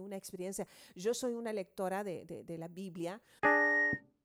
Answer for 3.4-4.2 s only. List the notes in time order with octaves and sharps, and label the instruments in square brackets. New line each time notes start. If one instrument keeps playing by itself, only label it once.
[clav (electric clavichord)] D4 G#4 [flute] A#6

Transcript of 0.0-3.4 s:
una experiencia. Yo soy una lectora de, de, de la Biblia,